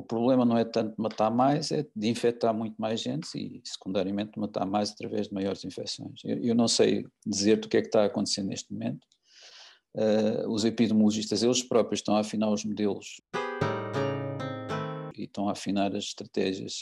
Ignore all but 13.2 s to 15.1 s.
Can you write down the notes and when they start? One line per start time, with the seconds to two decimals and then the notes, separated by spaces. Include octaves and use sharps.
13.34 B3 G4 G#4 B4 C5
13.61 A2 G3 A3 D#4 A#4 F#5
13.93 A2 C#3 D#4 D5 A#5
14.40 C4
14.69 D#3 A3 C4 B4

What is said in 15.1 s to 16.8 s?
e estão a afinar as estratégias